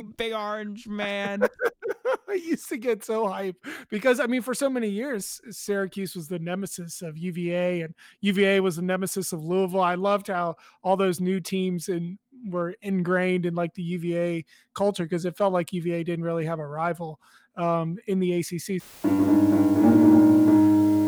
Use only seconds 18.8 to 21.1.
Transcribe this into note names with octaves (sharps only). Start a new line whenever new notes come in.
G2
G2
G#2
G2
G#2
A#2
G#2
G#2
A#2
G#2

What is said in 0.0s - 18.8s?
big orange man. I used to get so hype because I mean, for so many years, Syracuse was the nemesis of UVA, and UVA was the nemesis of Louisville. I loved how all those new teams and were ingrained in like the UVA culture because it felt like UVA didn't really have a rival um, in the ACC.